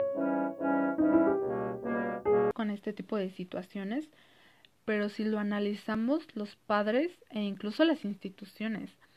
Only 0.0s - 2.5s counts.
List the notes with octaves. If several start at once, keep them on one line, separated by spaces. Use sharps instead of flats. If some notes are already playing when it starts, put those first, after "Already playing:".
Already playing: C#5
G#2 E3 G3 C#4
G#2 E3 G3 C#4
G#2 E3 G3 C#4 D#4
E4
G4
C#2 B2 G3 A#3
C#2 B2 G3 A#3
C#2 B2 G3 A#3 G#4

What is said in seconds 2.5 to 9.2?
con este tipo de situaciones, pero si lo analizamos, los padres e incluso las instituciones